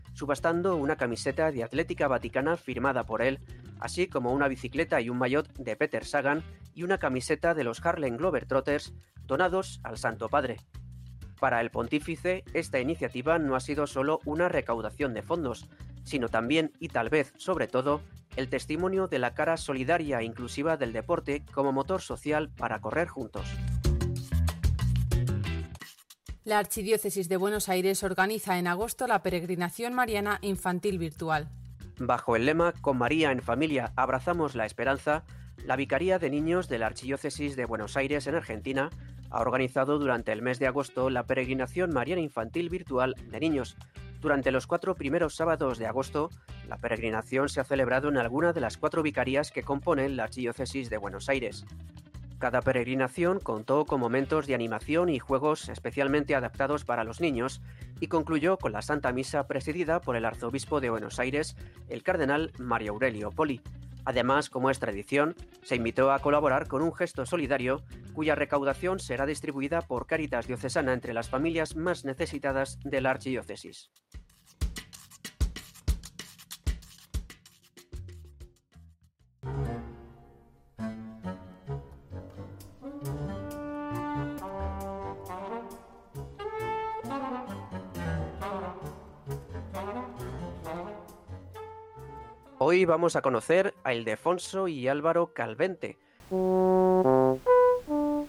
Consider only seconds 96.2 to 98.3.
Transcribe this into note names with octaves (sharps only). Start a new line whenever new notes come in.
F#3
C3
B4
D4